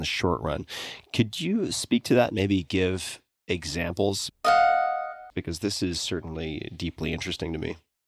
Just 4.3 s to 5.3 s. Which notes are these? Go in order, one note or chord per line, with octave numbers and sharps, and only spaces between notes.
D#5 F5 F#5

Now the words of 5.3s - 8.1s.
Because this is certainly deeply interesting to me.